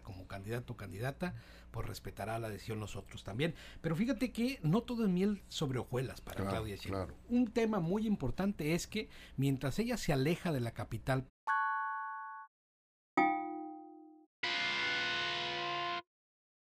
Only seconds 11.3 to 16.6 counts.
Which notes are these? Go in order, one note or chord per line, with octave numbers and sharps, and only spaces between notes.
A5 C#6 F#6 G#6
D#4 F4 F5 G5 G#5 D#6
F4 B4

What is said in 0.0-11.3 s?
como candidato o candidata, pues respetará la decisión los otros también. Pero fíjate que no todo es miel sobre hojuelas para Claro, Claudia Sheinbaum. claro. Un tema muy importante es que mientras ella se aleja de la capital